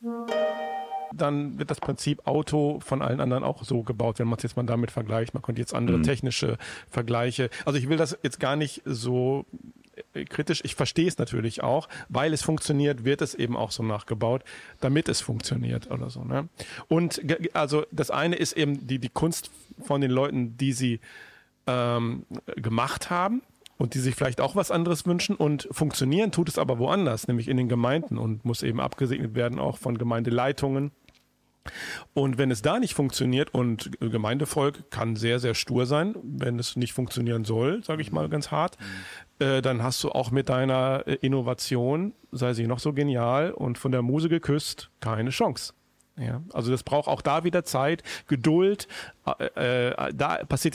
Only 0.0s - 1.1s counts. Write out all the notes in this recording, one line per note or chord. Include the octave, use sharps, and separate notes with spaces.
A#3
A#4 D#5 G5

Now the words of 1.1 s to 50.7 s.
dann wird das Prinzip Auto von allen anderen auch so gebaut, wenn man es jetzt mal damit vergleicht. Man könnte jetzt andere technische Vergleiche. Also ich will das jetzt gar nicht so kritisch. Ich verstehe es natürlich auch, weil es funktioniert, wird es eben auch so nachgebaut, damit es funktioniert oder so. Ne? Und also das eine ist eben die, die Kunst von den Leuten, die sie ähm, gemacht haben und die sich vielleicht auch was anderes wünschen und funktionieren tut es aber woanders, nämlich in den Gemeinden und muss eben abgesegnet werden auch von Gemeindeleitungen und wenn es da nicht funktioniert und Gemeindevolk kann sehr, sehr stur sein, wenn es nicht funktionieren soll, sage ich mal ganz hart, mhm. äh, dann hast du auch mit deiner äh, Innovation, sei sie noch so genial und von der Muse geküsst, keine Chance. Ja, also das braucht auch da wieder Zeit, Geduld. Äh, äh, da passiert